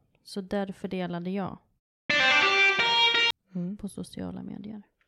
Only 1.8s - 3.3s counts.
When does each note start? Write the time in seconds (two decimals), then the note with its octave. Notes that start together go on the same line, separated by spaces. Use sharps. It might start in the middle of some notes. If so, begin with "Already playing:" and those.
2.10 D4
2.20 C4
2.31 D4
2.43 G4
2.80 A#4
3.15 A#4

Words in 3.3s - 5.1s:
Mm. på sociala medier.